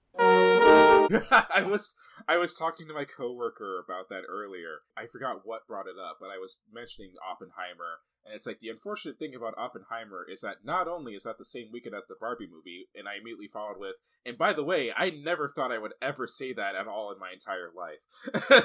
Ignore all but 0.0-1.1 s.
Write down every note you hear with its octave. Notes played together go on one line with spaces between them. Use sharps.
F#3 A#4
A3 D#4 G4 A#4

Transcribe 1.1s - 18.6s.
I was I was talking to my coworker about that earlier. I forgot what brought it up, but I was mentioning Oppenheimer, and it's like the unfortunate thing about Oppenheimer is that not only is that the same weekend as the Barbie movie, and I immediately followed with, and by the way, I never thought I would ever say that at all in my entire life.